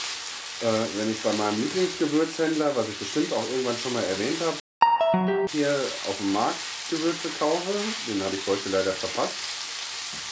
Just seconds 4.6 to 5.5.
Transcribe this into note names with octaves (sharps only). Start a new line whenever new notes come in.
A#5
E5
F#3
G4